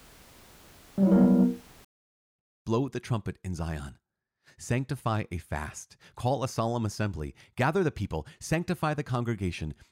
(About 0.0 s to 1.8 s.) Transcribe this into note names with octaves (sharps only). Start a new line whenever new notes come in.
F#3 G3 B3 E4 A#4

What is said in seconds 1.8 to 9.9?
Blow the trumpet in Zion Sanctify a fast, call a solemn assembly, gather the people, sanctify the congregation,